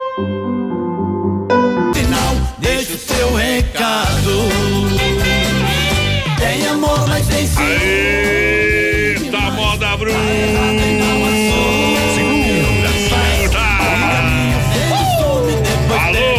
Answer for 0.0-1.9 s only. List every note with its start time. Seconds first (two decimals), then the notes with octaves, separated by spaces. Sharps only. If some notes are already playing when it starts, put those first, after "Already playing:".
Already playing: C5
0.17 G2
0.44 B3
0.70 F3
0.98 G2
1.23 G2
1.50 B3 B4
1.77 F3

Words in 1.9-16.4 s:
sinal. Deixa o seu recado. Tem amor, mas tem ciúme. Moda Bruta! Alô,